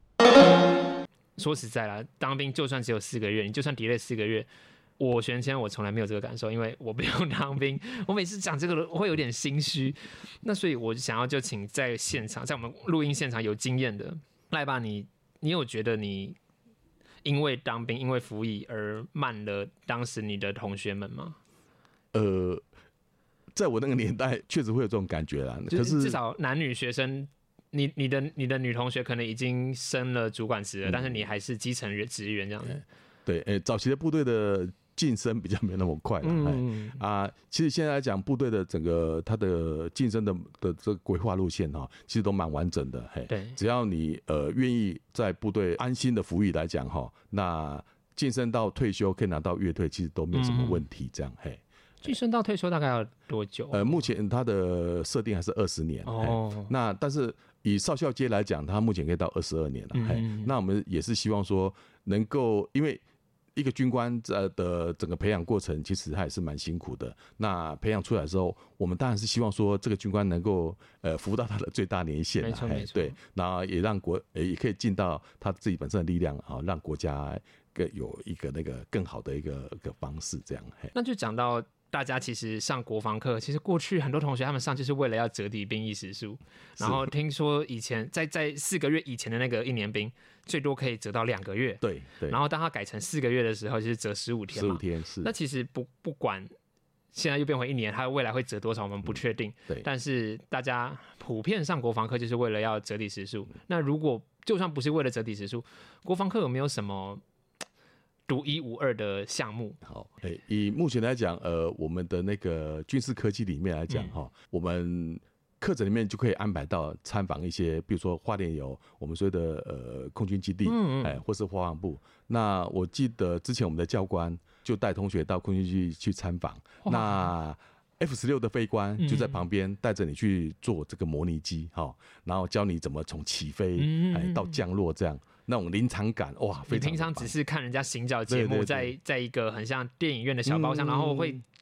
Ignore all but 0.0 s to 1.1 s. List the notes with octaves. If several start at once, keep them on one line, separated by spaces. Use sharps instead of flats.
A#3
B3
G#3
C#4
F3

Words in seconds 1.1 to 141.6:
说实在啦，当兵就算只有四个月，你就算 delay 四个月。我玄谦，我从来没有这个感受，因为我不用当兵。我每次讲这个，我会有点心虚。那所以，我想要就请在现场，在我们录音现场有经验的赖爸，你你有觉得你因为当兵、因为服役而慢了当时你的同学们吗？呃，在我那个年代，确实会有这种感觉啦。可就是至少男女学生，你你的你的女同学可能已经升了主管职了，但是你还是基层人职员这样子。对，诶、早期的部队的晋升比较没有那么快了。哎嗯，啊，其实现在来讲，部队的整个它的晋升的的这个规划路线哈，其实都蛮完整的。嘿，对只要你呃愿意在部队安心的服役来讲哈，那晋升到退休可以拿到月退，其实都没有什么问题。这样嘿，晋升到退休大概要多久？呃，目前它的设定还是二十年。嘿哦，那但是以少校阶来讲，他目前可以到二十二年了。嘿，嗯那我们也是希望说能够，因为一个军官呃的整个培养过程，其实他也是蛮辛苦的。那培养出来之后，我们当然是希望说这个军官能够呃服务到他的最大年限没错没错对，然后也让国呃也可以尽到他自己本身的力量啊，让国家更有一个那个更好的一个一个方式这样。嘿，那就讲到大家其实上国防课，其实过去很多同学他们上就是为了要折抵兵役时数，然后听说以前在在四个月以前的那个一年兵，最多可以折到两个月，对对，然后当他改成四个月的时候，就是折十五天嘛十五。天是那其实不不管现在又变回一年，它未来会折多少，我们不确定。对但是大家普遍上国防课就是为了要折抵时数。那如果就算不是为了折抵时数，国防课有没有什么嘖独一无二的项目？好，诶、以目前来讲，呃，我们的那个军事科技里面来讲，哈、我们课程里面就可以安排到参访一些，比如说花莲有我们所谓的呃空军基地，嗯嗯。哎，或是国防部。那我记得之前我们的教官就带同学到空军基地去参访，那 F 十六的飞官就在旁边带着你去做这个模拟机，哈、然后教你怎么从起飞嗯哎到降落这样，那种临场感哇，非你常平常只是看人家行脚节目，在在一个很像电影院的小包厢，嗯然后会